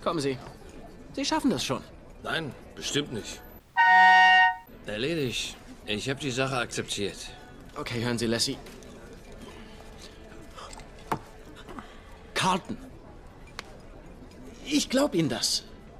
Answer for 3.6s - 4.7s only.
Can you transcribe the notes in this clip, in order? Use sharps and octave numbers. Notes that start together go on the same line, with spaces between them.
F#5 A#5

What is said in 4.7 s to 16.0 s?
Erledigt. Ich habe die Sache akzeptiert. Okay, hören Sie, Lassie. Carlton. Ich glaube Ihnen das.